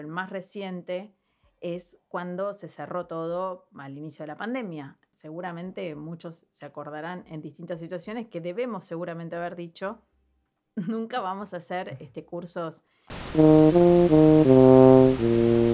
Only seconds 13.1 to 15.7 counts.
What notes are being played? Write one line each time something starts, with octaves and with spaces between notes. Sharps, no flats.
D#3
F3
D#3
C3
A#2